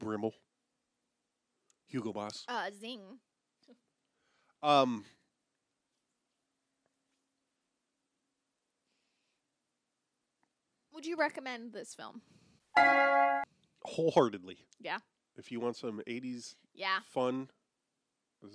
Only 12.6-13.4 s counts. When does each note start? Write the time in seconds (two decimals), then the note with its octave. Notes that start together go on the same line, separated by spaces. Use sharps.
12.77 C#4 F5 G#5 B6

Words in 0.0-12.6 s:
Brummell. Hugo Boss. Uh, zing. Um. Would you recommend this film?